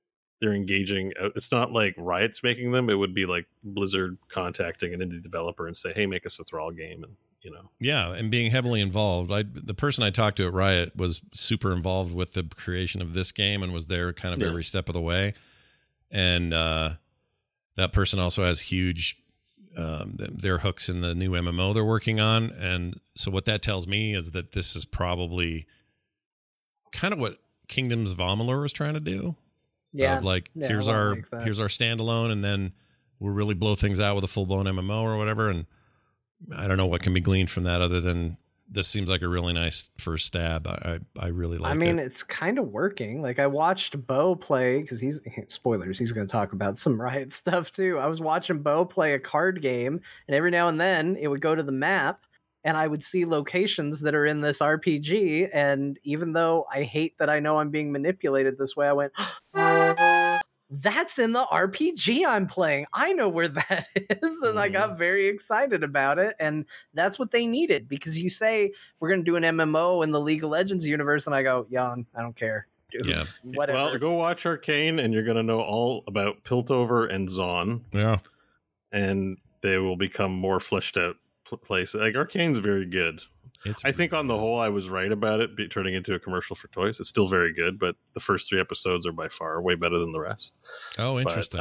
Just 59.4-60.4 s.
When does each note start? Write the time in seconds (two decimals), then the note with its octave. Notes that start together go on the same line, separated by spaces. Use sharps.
59.56 E3 G4
59.99 F3 G#5